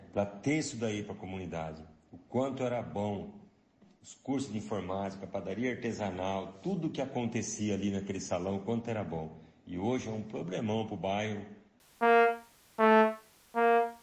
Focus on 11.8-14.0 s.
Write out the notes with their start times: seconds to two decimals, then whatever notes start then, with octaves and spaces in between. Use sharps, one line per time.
12.01 A#3
12.79 A3
13.56 A#3